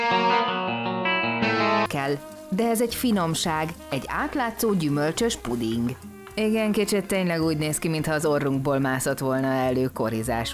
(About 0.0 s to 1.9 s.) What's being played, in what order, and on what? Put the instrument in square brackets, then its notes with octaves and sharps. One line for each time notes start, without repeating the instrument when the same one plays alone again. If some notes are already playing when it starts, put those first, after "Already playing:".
Already playing: [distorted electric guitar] A#3
[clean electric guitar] F#3
B3
F#3
A#2
F#3
E4
A#2
[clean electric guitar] A2 [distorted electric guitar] A3
[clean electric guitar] G#3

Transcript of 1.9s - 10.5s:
kell. De ez egy finomság, egy átlátszó gyümölcsös puding. Igen, kicsit tényleg úgy néz ki, mintha az orrunkból mászott volna elő korizás